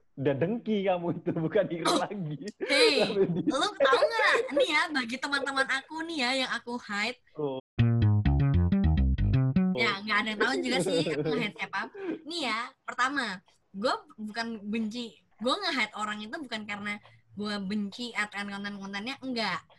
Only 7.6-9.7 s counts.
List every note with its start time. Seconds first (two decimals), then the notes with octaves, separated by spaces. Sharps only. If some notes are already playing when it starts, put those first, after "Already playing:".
7.79 A#2
8.02 G#2
8.25 C#2
8.40 C#3
8.54 F2
8.72 G3
8.84 D#2
8.97 C2
9.18 G1
9.34 C3
9.56 F#3